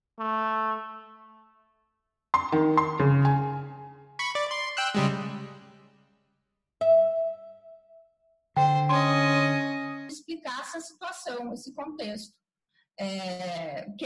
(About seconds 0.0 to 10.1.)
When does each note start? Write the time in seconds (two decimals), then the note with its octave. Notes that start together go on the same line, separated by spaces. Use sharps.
0.19 A3
2.34 C6
2.52 D#3
2.77 C6
2.99 C#3
3.25 G#5
4.19 B5 C#6
4.35 D5
4.51 C6
4.77 G5 E6 F#6
4.95 C#3 G3 G#3
6.81 E5
8.57 D3 C5 G5
8.89 C#4 D#5 C6